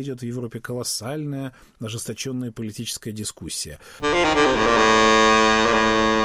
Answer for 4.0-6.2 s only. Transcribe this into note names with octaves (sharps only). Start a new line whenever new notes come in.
D3
F3
D#3
D3
C3
A2
A#2
A2
A#2
A2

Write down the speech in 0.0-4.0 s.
идет в Европе колоссальная ожесточенная политическая дискуссия.